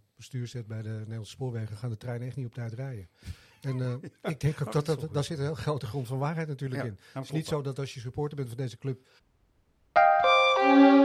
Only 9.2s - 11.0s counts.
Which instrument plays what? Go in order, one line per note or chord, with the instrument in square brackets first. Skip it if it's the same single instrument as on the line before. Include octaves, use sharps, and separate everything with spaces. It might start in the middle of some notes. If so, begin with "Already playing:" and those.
[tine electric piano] D#5 F5 G5
[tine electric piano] C5 [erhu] D6
[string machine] C#4 [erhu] G4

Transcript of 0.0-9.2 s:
bestuur zet bij de Nederlandse spoorwegen... gaan de treinen echt niet op tijd rijden. En eh, ik denk ook dat, dat daar zit een heel grote grond van waarheid natuurlijk Ja, in. nou, Het is niet zo dat als je supporter bent van deze club...